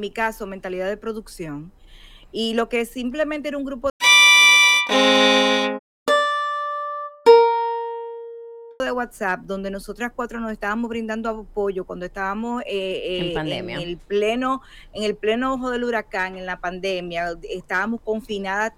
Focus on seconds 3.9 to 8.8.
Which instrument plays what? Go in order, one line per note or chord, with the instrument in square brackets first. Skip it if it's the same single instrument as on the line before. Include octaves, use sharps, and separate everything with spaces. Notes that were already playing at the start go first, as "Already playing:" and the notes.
[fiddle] B5 D6
G#3 C4
[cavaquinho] D5
A#4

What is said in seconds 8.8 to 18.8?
de WhatsApp donde nosotras cuatro nos estábamos brindando apoyo cuando estábamos eh, eh, En el pleno, en el pleno ojo del huracán, en la pandemia, estábamos confinadas